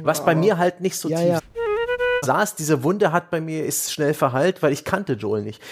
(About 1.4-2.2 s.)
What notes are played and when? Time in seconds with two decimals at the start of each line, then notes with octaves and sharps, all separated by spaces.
1.56 A#4
1.66 G#4
1.77 A#4
1.87 B4
1.99 B4